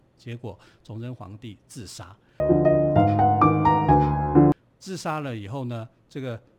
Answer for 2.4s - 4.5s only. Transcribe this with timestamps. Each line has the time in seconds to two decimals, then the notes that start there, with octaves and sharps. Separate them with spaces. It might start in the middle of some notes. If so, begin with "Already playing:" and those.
Already playing: D2 D#5
2.49 D3 F3
2.65 D#5
2.96 G#2 F5
3.19 F#5
3.41 D#3 D6
3.65 A#5
3.88 D2 G#5
4.35 D3 F3